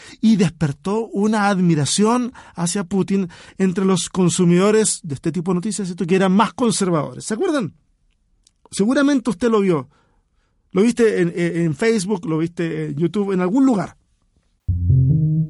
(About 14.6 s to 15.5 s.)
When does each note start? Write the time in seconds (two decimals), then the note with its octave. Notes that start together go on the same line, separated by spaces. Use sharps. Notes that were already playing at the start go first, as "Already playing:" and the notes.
14.69 F2
14.90 C3
15.09 D#3